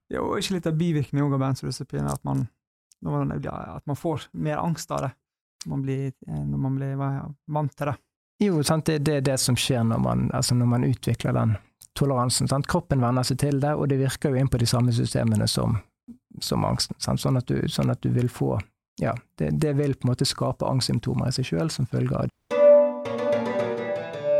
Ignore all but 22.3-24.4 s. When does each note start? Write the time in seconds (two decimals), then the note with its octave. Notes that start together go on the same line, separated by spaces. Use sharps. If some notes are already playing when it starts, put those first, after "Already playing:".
22.51 B3 D4
23.05 A#3 C#4
23.18 B3 D4
23.32 A#3 C#4
23.46 G3 B3
23.59 F#3 A#3
23.77 E3 G3
23.96 E3
24.13 D3